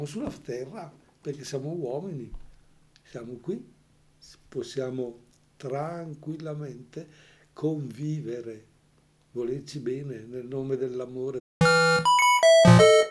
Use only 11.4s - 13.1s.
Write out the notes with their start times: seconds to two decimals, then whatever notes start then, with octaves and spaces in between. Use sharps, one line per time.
11.61 E3 F6
12.05 B5
12.19 B5 C#7
12.43 E5
12.65 A#2 F3
12.79 A4 D#5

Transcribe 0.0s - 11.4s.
sulla terra, perché siamo uomini, siamo qui, possiamo tranquillamente convivere, volerci bene nel nome dell'amore,